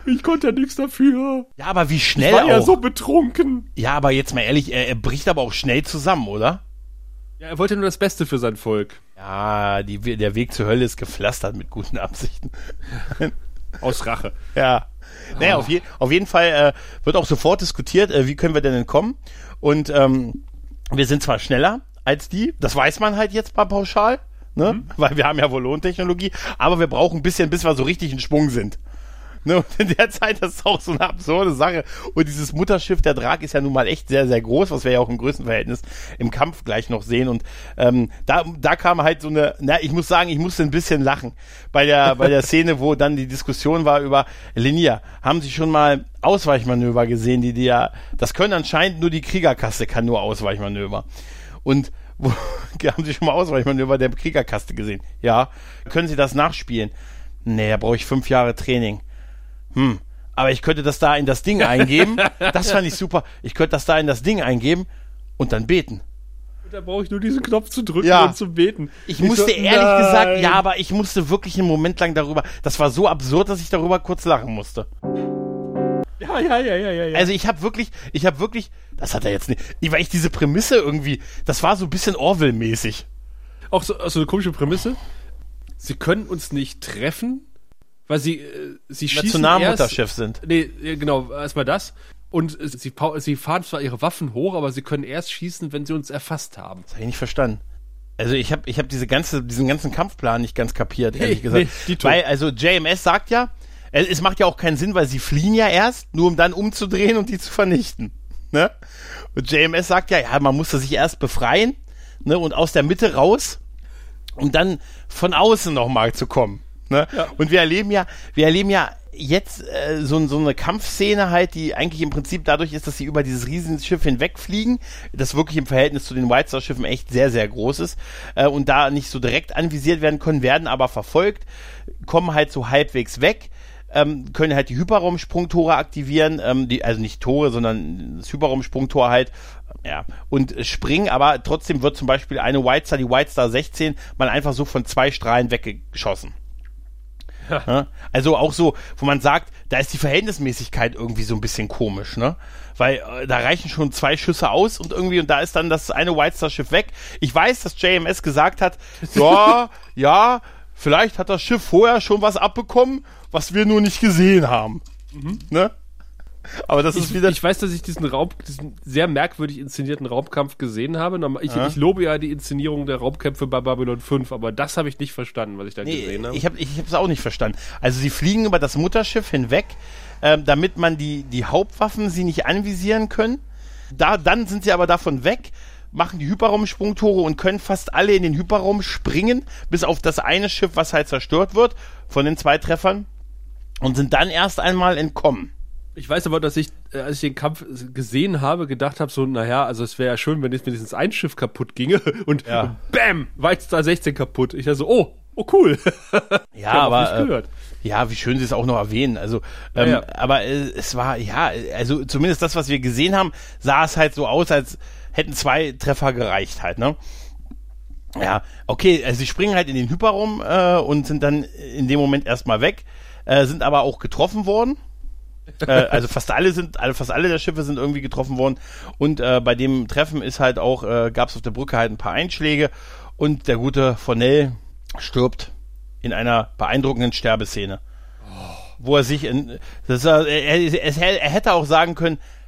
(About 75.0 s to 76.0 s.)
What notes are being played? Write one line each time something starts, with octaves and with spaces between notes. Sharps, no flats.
D3 G3 C4 F#4
D3 G3 C4 F#4